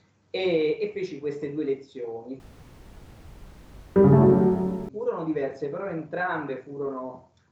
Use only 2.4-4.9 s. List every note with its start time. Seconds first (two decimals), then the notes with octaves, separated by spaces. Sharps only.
3.96 G3
4.04 C#3
4.12 A3
4.20 F#3